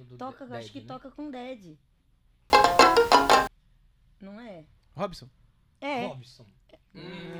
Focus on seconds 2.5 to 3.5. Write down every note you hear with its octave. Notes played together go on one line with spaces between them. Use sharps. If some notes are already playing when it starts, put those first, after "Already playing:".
G#4 C5
F3
E4 F#4 C5
A#4
C#3 F4 B5
G3 G#3 C4